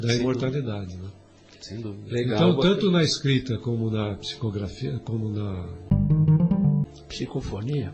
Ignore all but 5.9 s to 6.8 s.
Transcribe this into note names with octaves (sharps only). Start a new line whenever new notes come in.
G1 G2 D3 G3
D#3
D#3
F3
G3
D3